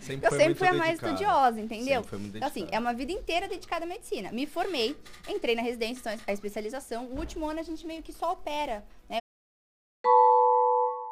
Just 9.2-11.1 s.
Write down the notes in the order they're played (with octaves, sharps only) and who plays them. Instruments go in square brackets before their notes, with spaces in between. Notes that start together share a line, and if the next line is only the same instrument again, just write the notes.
[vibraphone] B4 A5 B5 C#6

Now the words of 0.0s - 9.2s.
Sempre eu sempre fui a mais dedicada. estudiosa, entendeu? Então, assim, é uma vida inteira dedicada à medicina. Me formei, entrei na residência, então a especialização. O último ano a gente meio que só opera, né?